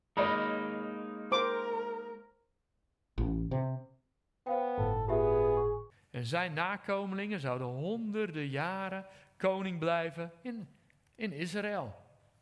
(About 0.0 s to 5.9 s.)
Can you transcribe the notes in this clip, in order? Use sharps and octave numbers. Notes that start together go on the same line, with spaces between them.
G#3 A#3 D#4 C#5 D#5 B5
A#4 C5 D6
A1
C3
B3 C5 F5 G5
G1 A2 A4
B3 F4 G4 G#4 E5
C#6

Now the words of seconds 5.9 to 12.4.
En zijn nakomelingen zouden honderden jaren koning blijven in, in Israël.